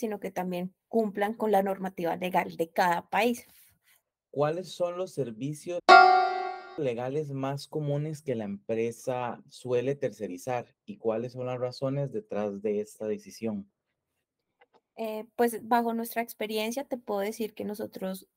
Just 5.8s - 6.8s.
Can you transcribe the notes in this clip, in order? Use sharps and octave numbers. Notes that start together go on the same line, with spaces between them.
F#4 G4 F5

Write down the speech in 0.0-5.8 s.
sino que también cumplan con la normativa legal de cada país. ¿Cuáles son los servicios